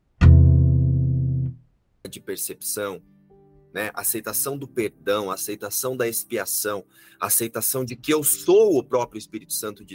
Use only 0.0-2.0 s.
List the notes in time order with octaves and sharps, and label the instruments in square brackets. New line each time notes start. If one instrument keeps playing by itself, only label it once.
[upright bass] E2 C3